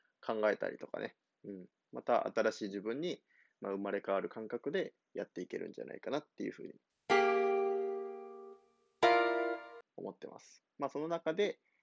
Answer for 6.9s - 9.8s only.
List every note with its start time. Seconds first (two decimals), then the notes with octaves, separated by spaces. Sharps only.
7.10 A#3 G4 G#4
9.02 E4 F4 A#4 D5 E5 F5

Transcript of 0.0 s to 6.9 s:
考えたりとかね。うん。また新しい自分に、まあ、生まれ変わる感覚でやっていけるんじゃないかなっていうふうに